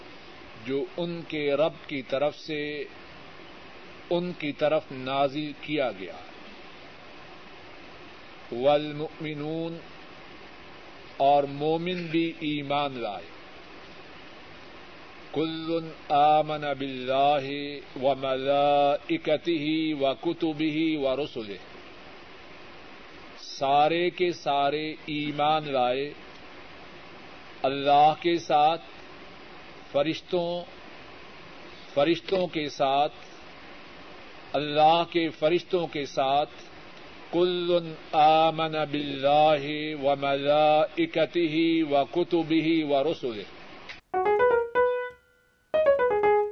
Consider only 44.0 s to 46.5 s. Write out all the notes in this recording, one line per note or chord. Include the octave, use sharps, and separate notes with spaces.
F#4
G#4
B4
A#4
B4
D#5
C#5
B4
G#4
G#4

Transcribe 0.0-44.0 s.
جو ان کے رب کی طرف سے ان کی طرف نازل کیا گیا۔ والمؤمنون اور مومن بھی ایمان لائے۔ کل آمن باللہ و ملائکتہ و کتبہ و رسلہ۔ سارے کے سارے ایمان لائے۔ اللہ کے ساتھ فرشتوں فرشتوں کے ساتھ، اللہ کے فرشتوں کے ساتھ کل آمن باللہ و ملائکتہ و کتبہ و رسول